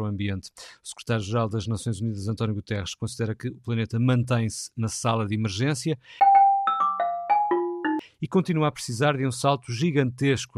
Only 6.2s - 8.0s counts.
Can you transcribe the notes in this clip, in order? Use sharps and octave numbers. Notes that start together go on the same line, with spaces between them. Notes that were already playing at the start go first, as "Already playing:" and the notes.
G5
G5
E6
D6
F5
G#5
F4
D#4